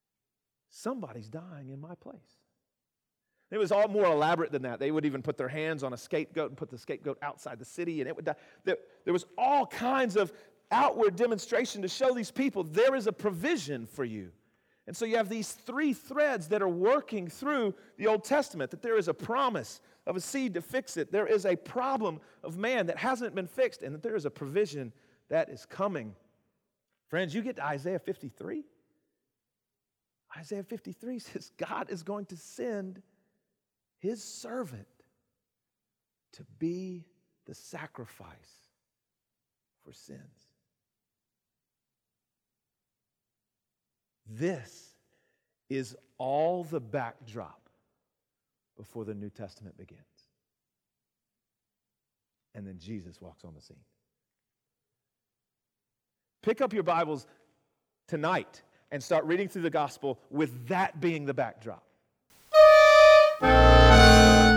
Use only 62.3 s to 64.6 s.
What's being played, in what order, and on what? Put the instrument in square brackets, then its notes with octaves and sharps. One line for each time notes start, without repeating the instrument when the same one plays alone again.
[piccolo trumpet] D5 [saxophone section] D#5
[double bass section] A#1 [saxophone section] D#3 C4 [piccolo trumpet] A4
[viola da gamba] A3 [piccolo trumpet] F#5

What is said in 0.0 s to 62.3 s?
somebody's dying in my place. It was all more elaborate than that. They would even put their hands on a scapegoat and put the scapegoat outside the city, and it would die. There, there was all kinds of outward demonstration to show these people there is a provision for you. And so you have these three threads that are working through the Old Testament that there is a promise of a seed to fix it, there is a problem of man that hasn't been fixed, and that there is a provision that is coming. Friends, you get to Isaiah 53. Isaiah 53 says God is going to send his servant to be the sacrifice for sins. This is all the backdrop before the New Testament begins. And then Jesus walks on the scene. Pick up your Bibles tonight and start reading through the gospel with that being the backdrop.